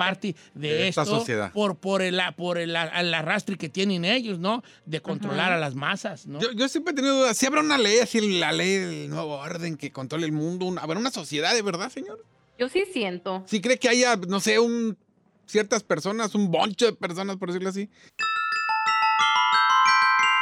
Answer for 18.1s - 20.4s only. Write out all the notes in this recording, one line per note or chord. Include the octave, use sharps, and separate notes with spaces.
E6 A6 E7
F6
A6 E7
A5
E6 B6 F7
A5
D6 F6 C7 G7
B5
E6 G6
C6
G6 B6 D7
G6
C7 F7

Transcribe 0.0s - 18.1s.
parte de, De esta sociedad. por, por, el, por el, el arrastre que tienen ellos, ¿no? De controlar Ajá. a las masas, ¿no? Yo, yo siempre he tenido dudas. Si habrá una ley así, la ley del nuevo orden que controle el mundo. una- ¿Habrá una sociedad de verdad, señor? Yo sí siento. Si cree que haya, no sé, un ciertas personas, un boncho de personas, por decirlo así,